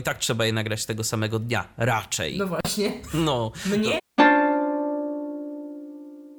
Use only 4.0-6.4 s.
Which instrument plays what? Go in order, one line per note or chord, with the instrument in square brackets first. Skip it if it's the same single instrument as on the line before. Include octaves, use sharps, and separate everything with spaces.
[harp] C#4 D4 F4 C5 A5